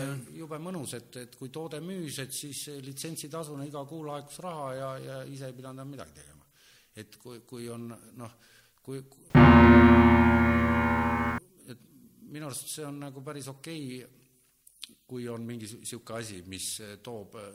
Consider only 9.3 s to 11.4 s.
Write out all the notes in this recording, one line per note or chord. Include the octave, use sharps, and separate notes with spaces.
E2 A#2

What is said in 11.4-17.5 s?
et minu arust see on nagu päris okei okay,, kui on mingi niisugune asi, mis toob